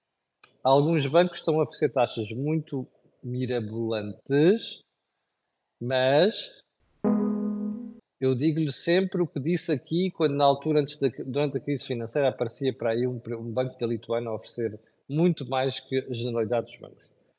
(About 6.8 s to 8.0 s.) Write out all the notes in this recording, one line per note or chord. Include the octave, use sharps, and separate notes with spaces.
G#3 B3